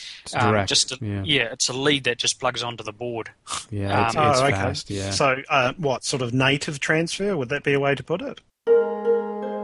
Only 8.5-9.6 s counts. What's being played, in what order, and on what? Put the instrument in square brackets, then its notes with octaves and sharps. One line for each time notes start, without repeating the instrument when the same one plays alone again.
[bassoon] G#3 [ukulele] A#4
[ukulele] A#4
C5